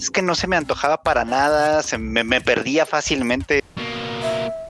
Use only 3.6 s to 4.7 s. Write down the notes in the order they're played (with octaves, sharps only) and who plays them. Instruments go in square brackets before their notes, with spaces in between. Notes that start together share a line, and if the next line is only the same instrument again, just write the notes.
[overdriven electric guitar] B2 A#3
[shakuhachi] E5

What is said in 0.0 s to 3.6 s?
es que no se me antojaba para nada, se me, perdía fácilmente